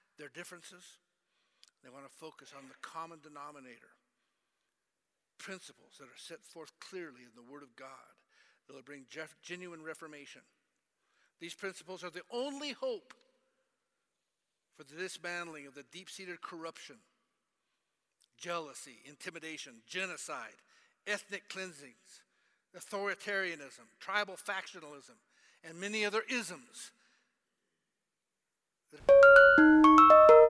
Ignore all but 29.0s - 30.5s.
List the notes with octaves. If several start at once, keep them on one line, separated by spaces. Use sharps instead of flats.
C#5
F6
F#6
D#4
C#6
E6
D#5
A#4